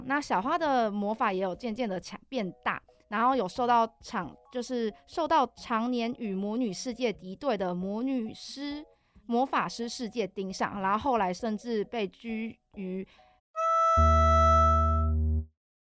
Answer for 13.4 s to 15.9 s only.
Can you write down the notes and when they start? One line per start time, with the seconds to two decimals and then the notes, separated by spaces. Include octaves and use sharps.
13.57 E5
13.97 D#2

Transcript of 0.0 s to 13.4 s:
那小花的魔法也有渐渐的强变大，然后有受到常就是受到常年与魔女世界敌对的魔女师魔法师世界盯上，然后后来甚至被居于。